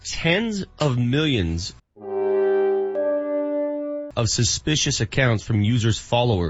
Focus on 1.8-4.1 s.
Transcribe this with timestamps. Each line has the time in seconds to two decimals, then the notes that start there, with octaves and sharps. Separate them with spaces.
1.99 G#2 G4
2.95 D4 D5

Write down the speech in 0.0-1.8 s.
tens of millions